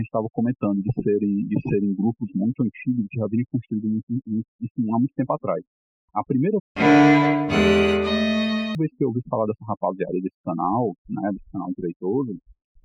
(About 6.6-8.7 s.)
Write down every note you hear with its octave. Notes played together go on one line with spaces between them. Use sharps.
D3 D#3 E4
E2 G#3 G4 A4 D#6 F#6
A3 D#5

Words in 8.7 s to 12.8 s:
vez que eu ouvi falar dessa rapaziada desse canal, né, desse canal direitoso,